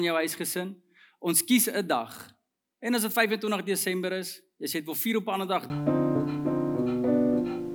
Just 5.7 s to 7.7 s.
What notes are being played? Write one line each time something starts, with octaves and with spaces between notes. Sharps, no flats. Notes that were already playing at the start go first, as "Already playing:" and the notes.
Already playing: D3
F3 C4 D#4
D3
F3 C4 D#4
B2
B3 D4
F3